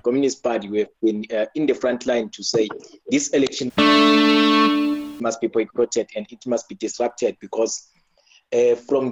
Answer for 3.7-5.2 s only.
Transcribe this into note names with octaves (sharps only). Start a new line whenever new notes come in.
A3 D4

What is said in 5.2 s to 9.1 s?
must be boycotted and it must be disrupted because uh, from